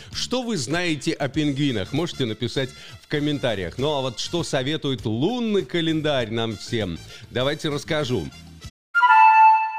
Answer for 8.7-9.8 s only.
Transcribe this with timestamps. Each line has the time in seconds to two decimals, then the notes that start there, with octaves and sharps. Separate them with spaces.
8.94 F6
9.01 B5
9.08 A5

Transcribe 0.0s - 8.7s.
Что вы знаете о пингвинах? Можете написать в комментариях. Ну а вот что советует лунный календарь нам всем? Давайте расскажу.